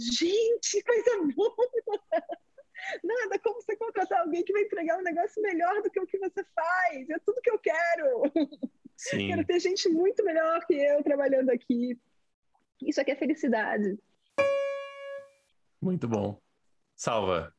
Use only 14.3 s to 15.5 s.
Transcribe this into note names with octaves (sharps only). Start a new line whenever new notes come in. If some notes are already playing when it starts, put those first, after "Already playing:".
C#5 D7